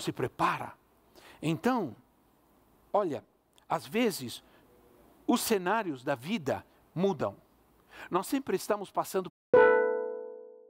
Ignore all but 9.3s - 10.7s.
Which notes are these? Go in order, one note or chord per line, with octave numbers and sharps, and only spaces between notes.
A4 B4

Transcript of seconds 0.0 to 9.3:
se prepara. Então, olha, às vezes os cenários da vida mudam. Nós sempre estamos passando